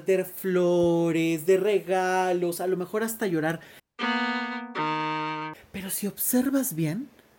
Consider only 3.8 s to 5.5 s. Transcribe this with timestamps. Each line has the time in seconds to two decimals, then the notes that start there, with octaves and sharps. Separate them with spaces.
3.99 A#3 B3
4.75 D#3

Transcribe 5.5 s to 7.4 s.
Pero si observas bien,